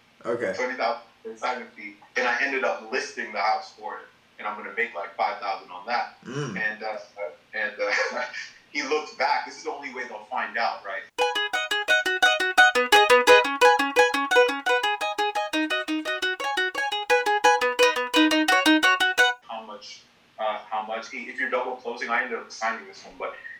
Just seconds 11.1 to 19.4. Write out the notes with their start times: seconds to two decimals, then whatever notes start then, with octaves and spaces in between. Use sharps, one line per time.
11.19 B4 G#5
11.35 G#4
11.53 D#5 F#5
11.71 G#4
11.88 D#5 F#5
12.06 F#4
12.23 D#5 F#5
12.40 F#4
12.58 D#5 F#5
12.75 B3
12.92 G#4 B4 D#5
13.10 B3
13.27 G#4 B4 D#5
13.45 C#4
13.61 B4 G#5
13.79 C#4
13.96 B4 G#5
14.14 C#4
14.31 B4 F#5
14.49 C#4
14.66 B4 F#5
14.83 G#4
15.01 D#5 G#5
15.19 G#4
15.35 D#5 G#5
15.53 D#4
15.70 F#4 D#5
15.88 D#4
16.05 F#4 D#5
16.22 F#4
16.40 C#5 G#5
16.57 F#4
16.75 C#5 G#5
16.92 G#4
17.10 B4 G#5
17.26 G#4
17.44 B4 G#5
17.61 B3
17.79 D#4 B4
17.96 B3
18.14 D#4 B4
18.31 D#4
18.48 F#4 C#5
18.66 D#4
18.83 F#4 C#5
19.00 F#4
19.18 B4 F#5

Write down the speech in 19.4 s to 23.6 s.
How much, uh, how much. If you're double closing, I ended up signing this one, but